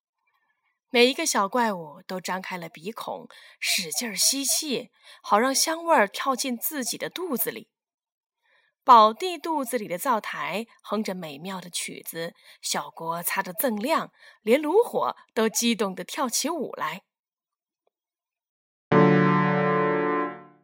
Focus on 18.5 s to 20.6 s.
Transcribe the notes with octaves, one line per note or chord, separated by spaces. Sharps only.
A#2 D3 F#3